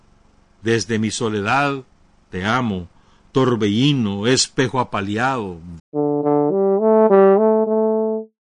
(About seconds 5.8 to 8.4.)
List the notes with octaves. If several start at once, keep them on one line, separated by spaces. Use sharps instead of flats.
D3
D3
G3
A3
G3
A3
A3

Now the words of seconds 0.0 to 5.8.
Desde mi soledad te amo, torbellino, espejo apaleado,